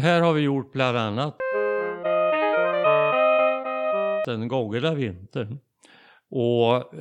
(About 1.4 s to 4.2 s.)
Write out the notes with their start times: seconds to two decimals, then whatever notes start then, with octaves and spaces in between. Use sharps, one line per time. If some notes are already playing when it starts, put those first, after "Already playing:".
Already playing: C5
1.52 G#3
1.78 F3
2.04 F3 D#5
2.32 D#4
2.41 G#4
2.52 A#4
2.57 F3
2.63 C5
2.73 D5
2.84 D3 D#5
3.11 C4
3.38 C4
3.65 C4 D#5
3.91 G3